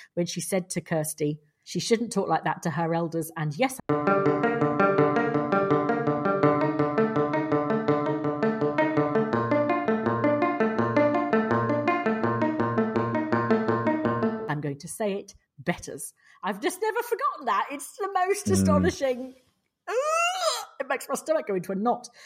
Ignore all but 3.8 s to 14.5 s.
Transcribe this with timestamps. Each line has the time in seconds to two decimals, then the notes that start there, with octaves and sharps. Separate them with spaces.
3.89 D3
4.07 G3
4.26 D3
4.43 A#3
4.61 D3
4.80 G3
4.98 D3
5.16 A#3
5.34 D3
5.52 G3
5.71 D3
5.89 A#3
6.07 D3
6.25 G3
6.43 D3
6.61 D#4
6.79 D3
6.98 A3
7.16 D3
7.33 D#4
7.52 D3
7.70 A3
7.88 D3
8.06 D#4
8.24 D3
8.43 A3
8.61 D3
8.78 D#4
8.97 D3
9.15 A3
9.33 A#2
9.51 D4
9.70 F4
9.88 A3
10.06 A#2
10.24 D4
10.42 F4
10.60 A3
10.79 A#2
10.97 D4
11.14 F4
11.33 A3
11.51 A#2
11.69 D4
11.88 F4
12.06 A3
12.23 A#2
12.42 D#4
12.60 A#2
12.78 A3
12.96 A#2
13.15 D#4
13.32 A#2
13.51 A3
13.68 A#2
13.87 D#4
14.05 A#2
14.23 A3